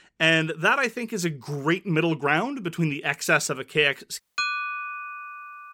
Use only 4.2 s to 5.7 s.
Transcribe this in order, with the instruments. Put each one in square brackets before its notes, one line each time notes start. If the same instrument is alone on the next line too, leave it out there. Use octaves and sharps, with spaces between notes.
[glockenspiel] D6 F#6 D#7